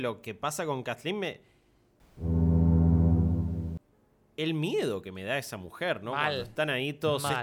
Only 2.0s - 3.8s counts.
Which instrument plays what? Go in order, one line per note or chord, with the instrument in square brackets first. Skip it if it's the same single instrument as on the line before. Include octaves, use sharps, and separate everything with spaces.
[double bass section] E2 G2